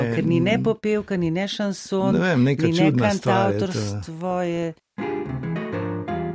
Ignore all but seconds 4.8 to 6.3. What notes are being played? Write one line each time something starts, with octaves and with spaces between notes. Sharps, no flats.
G#3 B3 D4 F4 G4 G#4
D2 C3
E3 G#3
A3 F#4 D#5
G#2 F3 D4 A#4 C5 C#5
E2 G3 G#3 F4 F5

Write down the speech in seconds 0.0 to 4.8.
ne, ker ni ne popevka, ni ne šanson, ne vem, ni ne kantautorstvo.